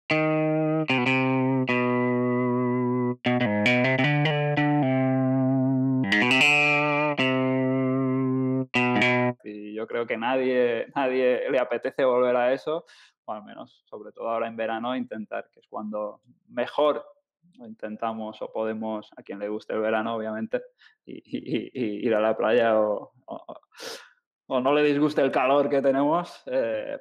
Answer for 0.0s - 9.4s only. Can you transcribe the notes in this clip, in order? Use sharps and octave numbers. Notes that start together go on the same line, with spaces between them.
D#3
C3
B2
C3
B2
B2
B2
G#2
B2
C3
C3
D3
D#3
D3
D3
C3
G2
G#2
B2
C3
D3
C3
B2
G#2
B2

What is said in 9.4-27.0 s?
Y yo creo que nadie, nadie le apetece volver a eso o al menos, sobre todo ahora en verano, intentar, que es cuando mejor intentamos o podemos, a quien le guste el verano, obviamente, y, ir a la playa o, o, no le disguste el calor que tenemos, eh,